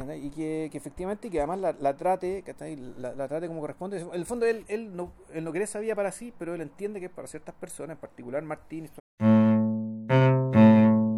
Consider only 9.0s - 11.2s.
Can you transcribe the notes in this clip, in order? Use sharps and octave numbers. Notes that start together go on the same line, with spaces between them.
A2
C3
A2